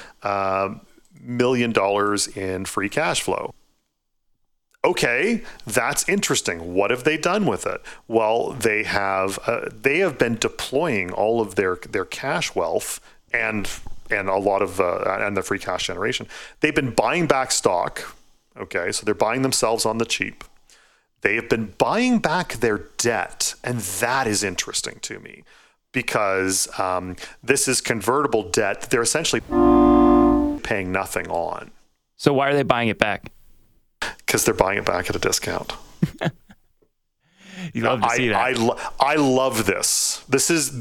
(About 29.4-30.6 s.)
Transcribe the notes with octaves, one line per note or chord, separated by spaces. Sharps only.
A1 A#3 B3 D4 F4